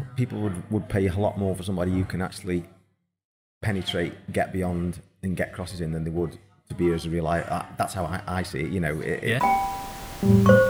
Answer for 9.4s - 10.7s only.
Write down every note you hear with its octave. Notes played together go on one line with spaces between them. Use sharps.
G5 B5
F2 A2 G3
C5 C#6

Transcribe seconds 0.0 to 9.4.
People would, would pay a lot more for somebody who can actually penetrate, get beyond, and get crosses in than they would to be as a real. I, that's how I, I see it. You know, it, it- Yeah.